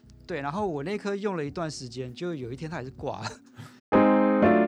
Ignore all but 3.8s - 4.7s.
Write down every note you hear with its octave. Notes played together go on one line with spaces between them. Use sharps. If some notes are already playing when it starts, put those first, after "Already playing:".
G#3 C4 D#4 G#4
F#3 A3 D4 F4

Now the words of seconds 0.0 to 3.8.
对，然后我那颗用了一段时间，就有一天它还是挂了，